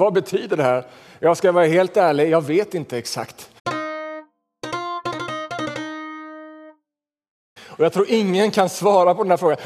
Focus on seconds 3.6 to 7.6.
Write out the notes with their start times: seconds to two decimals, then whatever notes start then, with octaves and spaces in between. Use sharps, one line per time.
3.66 F4
3.71 D#4
4.63 D#4
4.73 F4
5.05 F4
5.13 D#4
5.20 F4
5.28 D#4
5.51 F4
5.59 D#4
5.67 D4
5.76 D#4